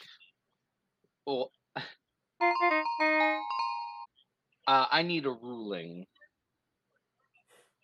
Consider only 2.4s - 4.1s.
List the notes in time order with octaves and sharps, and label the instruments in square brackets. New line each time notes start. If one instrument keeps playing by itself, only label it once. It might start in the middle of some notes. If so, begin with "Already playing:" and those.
[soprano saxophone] F4 [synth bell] A#5
[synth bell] A#5
C6
[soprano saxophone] F4
[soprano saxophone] D#4 [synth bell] C6
[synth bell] A#5
[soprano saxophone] D#4 [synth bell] A#5
[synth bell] G#5
C6
A#5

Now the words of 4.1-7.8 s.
I need a ruling.